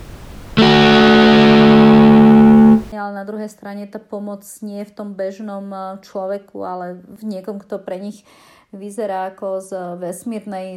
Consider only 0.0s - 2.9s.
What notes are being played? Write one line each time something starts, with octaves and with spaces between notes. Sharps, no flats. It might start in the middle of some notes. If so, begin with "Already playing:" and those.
A3 F#4